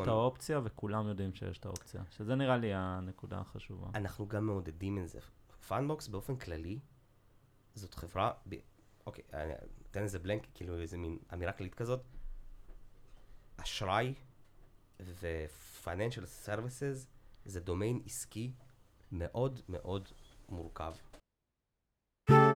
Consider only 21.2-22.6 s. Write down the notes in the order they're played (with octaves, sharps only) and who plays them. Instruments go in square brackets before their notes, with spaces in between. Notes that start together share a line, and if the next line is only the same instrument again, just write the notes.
[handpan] C#3 A3 G4 [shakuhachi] A4